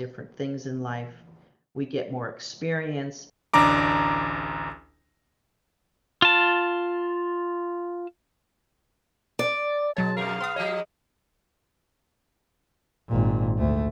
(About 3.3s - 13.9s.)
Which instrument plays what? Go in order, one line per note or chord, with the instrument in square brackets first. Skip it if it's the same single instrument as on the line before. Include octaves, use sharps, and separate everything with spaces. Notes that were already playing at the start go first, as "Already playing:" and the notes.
[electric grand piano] A1 D2 D4 A#5 D6
[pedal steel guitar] F4 A5
[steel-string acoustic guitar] D5
[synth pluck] B2 F#3 C#5 [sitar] G#3 [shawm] A5
[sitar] F2 A#4 [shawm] F5
[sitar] B3 [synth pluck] C6 D#6
[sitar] F3 G#3 D#5 [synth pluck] C#5
[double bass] G#1 A#2
D2 A3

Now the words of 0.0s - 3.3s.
different things in life. We get more experience,